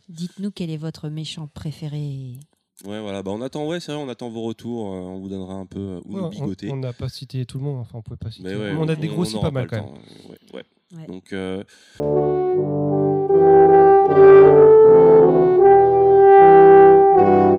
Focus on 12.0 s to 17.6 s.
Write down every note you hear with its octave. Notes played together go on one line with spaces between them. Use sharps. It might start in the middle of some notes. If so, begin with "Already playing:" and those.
Already playing: D2 D3
F#4
G2 D3
G4
F#2 E3 G4
G4
F#2 D3 G4
A4
D2 C3 E3
F#4
E2 B2 G4
G2 E3
G2 E3 F#4